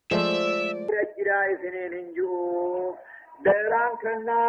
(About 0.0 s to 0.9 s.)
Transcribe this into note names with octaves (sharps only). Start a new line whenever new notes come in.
F3 G#3 A3 D5 E5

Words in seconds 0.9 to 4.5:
رجرا سنين هنجو ديران كنا